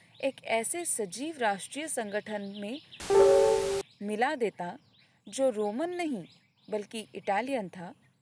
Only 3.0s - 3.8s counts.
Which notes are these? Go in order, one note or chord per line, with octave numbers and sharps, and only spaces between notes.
G4 A4 C#5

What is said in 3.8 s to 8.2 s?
मिला देता, जो रोमन नहीं, बल्कि इटालियन था,